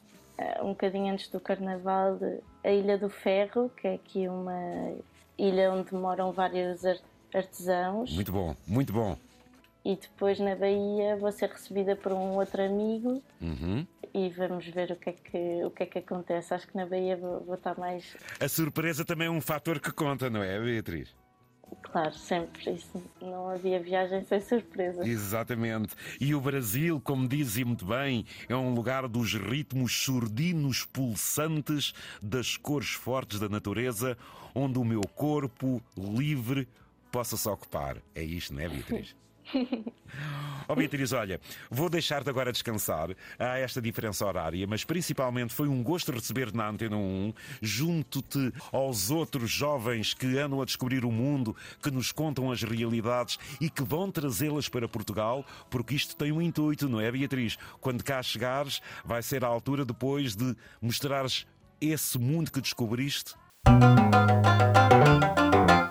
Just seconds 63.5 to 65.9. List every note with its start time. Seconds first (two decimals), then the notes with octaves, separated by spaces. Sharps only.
63.66 B2 G3
63.81 B3 F4
63.97 G#2 G3
64.13 B3 F4
64.28 B2
64.44 G3 C4 F4
64.60 B2
64.75 G3 C4 F4
64.90 B2 G3
65.01 D3 D4 F4
65.11 F2
65.22 G3
65.37 D4 F4
65.52 G2 D3
65.63 F2
65.68 F3 C4 F4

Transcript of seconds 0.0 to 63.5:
um bocadinho antes do Carnaval, a Ilha do Ferro, que é aqui uma ilha onde moram vários artesãos. Muito bom, muito bom. E depois na Bahia vou ser recebida por um outro amigo uhum. e vamos ver o que, é que, o que é que acontece. Acho que na Bahia vou, vou estar mais. A surpresa também é um fator que conta, não é, Beatriz? Claro, sempre. Isso não havia viagem sem surpresa. Exatamente. E o Brasil, como dizia muito bem, é um lugar dos ritmos surdinos pulsantes, das cores fortes da natureza, onde o meu corpo livre possa se ocupar. É isto, não é, Beatriz? Oh Beatriz, olha, vou deixar-te agora descansar a esta diferença horária, mas principalmente foi um gosto receber-te na Antena 1, junto-te aos outros jovens que andam a descobrir o mundo, que nos contam as realidades e que vão trazê-las para Portugal, porque isto tem um intuito, não é, Beatriz? Quando cá chegares, vai ser a altura depois de mostrares esse mundo que descobriste